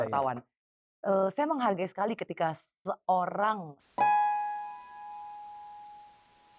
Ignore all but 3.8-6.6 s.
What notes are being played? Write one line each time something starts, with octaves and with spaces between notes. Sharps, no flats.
G#5 B5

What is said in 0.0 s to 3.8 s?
iya. wartawan. Eh, saya menghargai sekali ketika seorang